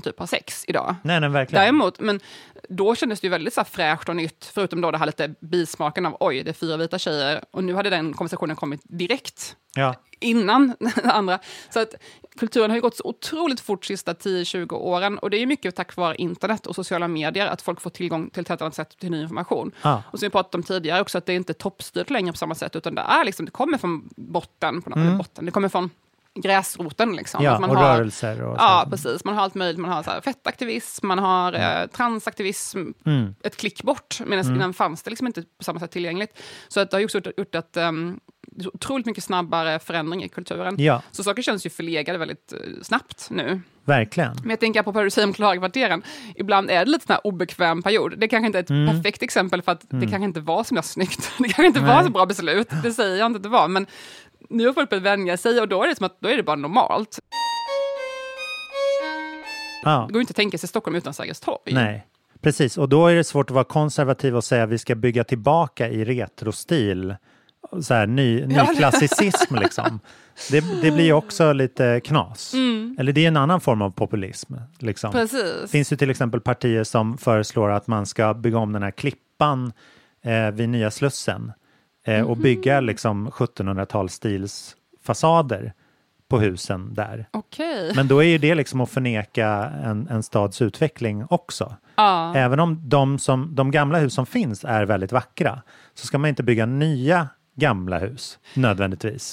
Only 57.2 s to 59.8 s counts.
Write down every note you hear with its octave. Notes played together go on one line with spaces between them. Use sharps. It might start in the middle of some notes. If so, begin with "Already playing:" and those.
A#5
C#5
C5
D#6
C#5
D#4
A5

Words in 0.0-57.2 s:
typ har sex idag. Nej, nej, verkligen. Däremot, men då kändes det ju väldigt så fräscht och nytt, förutom då det här lite bismaken av oj, det är fyra vita tjejer. Och nu hade den konversationen kommit direkt Ja. innan det andra. Så att kulturen har ju gått så otroligt fort sista 10-20 åren. Och det är mycket tack vare internet och sociala medier, att folk får tillgång till ett helt annat sätt till ny information. Ja. Och som vi pratade om tidigare också, att det är inte toppstyrt längre på samma sätt, utan det, är liksom, det kommer från botten, på något, eller botten, det kommer från gräsroten. Liksom. Mm. Ja, man och har, rörelser och Ja, så. precis. Man har allt möjligt. Man har så här fettaktivism, man har eh, transaktivism, Mm. ett klick bort. Medan innan fanns det liksom inte på samma sätt tillgängligt. Så att det har ju också gjort, gjort att um, otroligt mycket snabbare förändring i kulturen. Ja, Så saker känns ju förlegade väldigt eh, snabbt nu. verkligen. Men jag tänker på vad du säger om Klarkvarteren. Ibland är det lite sån här obekväm period. Det kanske inte är ett Mm. perfekt exempel för att det kanske inte var så snyggt. Det kanske inte var Nej. så bra beslut. Det säger jag inte att det var. Men nu har folk börjat vänja sig och då är det som att då är det bara normalt.